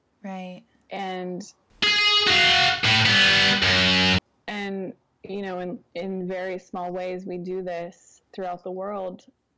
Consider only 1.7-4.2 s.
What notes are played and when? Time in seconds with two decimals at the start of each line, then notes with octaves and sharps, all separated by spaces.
1.84 G#4
2.27 F#4 F5
2.84 A2
3.06 G3 B3
3.63 F#2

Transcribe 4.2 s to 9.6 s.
and, you know, in, in very small ways, we do this throughout the world.